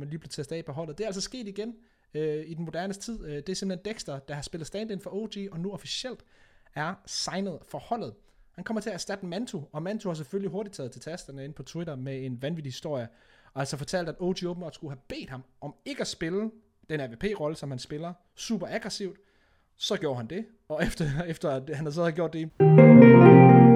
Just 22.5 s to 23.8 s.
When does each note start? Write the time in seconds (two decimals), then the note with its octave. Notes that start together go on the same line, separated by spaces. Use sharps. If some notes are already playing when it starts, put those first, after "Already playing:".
22.60 D#3 G4
22.78 A#3 C5
22.96 C3
23.02 A#4
23.14 F3
23.21 F4
23.25 G4
23.32 C3
23.49 A#3